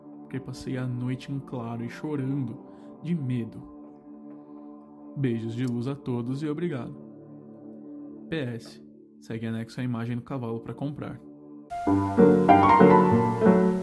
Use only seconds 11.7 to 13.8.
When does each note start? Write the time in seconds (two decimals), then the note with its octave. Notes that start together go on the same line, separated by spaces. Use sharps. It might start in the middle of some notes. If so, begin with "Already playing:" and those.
Already playing: F5
11.87 G2
12.17 D3 F#3 A#3
12.48 G2 F5 G5
12.63 C#6
12.69 A#5 C6
12.79 D3 F#3 A#3
12.90 A5 B5
13.11 A#2
13.41 F#3 A3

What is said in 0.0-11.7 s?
porque passei a noite em claro e chorando de medo. Beijos de luz a todos e obrigado. PS. Segue anexo a imagem do cavalo para comprar.